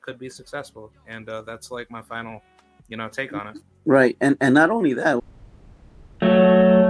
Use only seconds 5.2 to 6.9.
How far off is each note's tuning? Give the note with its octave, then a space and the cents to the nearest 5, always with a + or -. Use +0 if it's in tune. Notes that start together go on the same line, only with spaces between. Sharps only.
F#3 +0 A3 +0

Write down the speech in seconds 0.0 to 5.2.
could be successful and uh, that's like my final you know take on it Right, and and not only that,